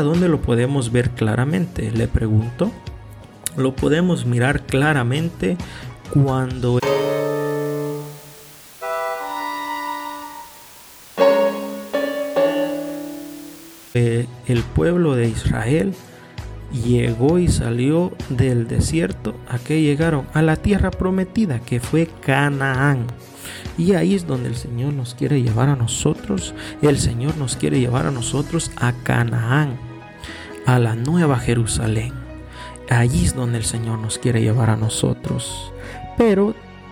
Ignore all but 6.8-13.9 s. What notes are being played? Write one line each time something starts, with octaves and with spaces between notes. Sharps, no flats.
D3 G#4 A4 C5 C#5 D#5 A#5
G4 B4 E5
D4 A#5 B5
G#3 C#4 C5 C#5 A#5
C#4 D5
E3 D4 C#5